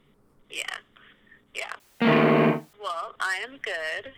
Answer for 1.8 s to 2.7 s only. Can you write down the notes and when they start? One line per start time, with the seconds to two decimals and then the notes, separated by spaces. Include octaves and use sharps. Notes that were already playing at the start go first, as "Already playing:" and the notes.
2.02 A#3
2.05 A3
2.07 D#3